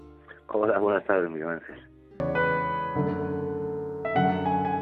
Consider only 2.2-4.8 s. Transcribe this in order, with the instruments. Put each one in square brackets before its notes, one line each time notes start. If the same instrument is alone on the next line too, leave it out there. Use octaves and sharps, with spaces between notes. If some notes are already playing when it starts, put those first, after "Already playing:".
Already playing: [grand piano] E2 C#3 G#3 B3 B4 C#5 D5
B4
F#2 D3 A3
E5
F#2 D3 F#3 F#5
G#5
G#5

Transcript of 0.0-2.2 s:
Hola, buenas tardes, Miguel Ángel.